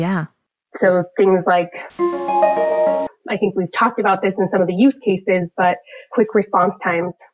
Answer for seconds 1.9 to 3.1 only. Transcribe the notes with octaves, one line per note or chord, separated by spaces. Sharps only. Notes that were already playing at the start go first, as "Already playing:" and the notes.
F4
C#4
G#5
D#5
A#4
A#4
C#4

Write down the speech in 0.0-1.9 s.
Yeah. So things like,